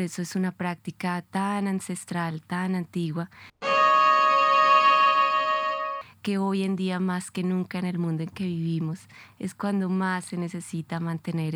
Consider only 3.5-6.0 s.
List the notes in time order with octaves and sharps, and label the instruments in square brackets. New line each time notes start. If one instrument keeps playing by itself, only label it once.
[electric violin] C#5 D#5